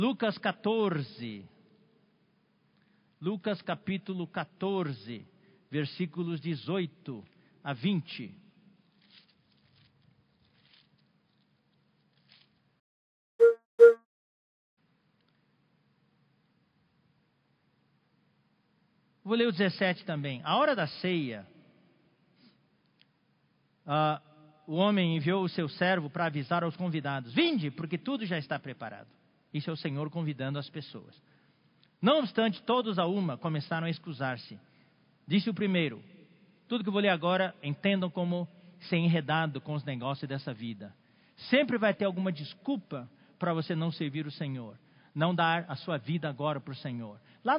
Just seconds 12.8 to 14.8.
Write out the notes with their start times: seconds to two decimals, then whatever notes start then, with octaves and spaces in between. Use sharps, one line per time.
13.40 A#4
13.80 A#4